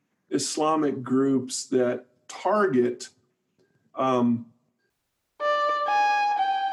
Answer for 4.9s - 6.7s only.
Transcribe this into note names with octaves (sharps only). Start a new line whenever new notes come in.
D5
G#5
G5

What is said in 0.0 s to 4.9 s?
Islamic groups that target um,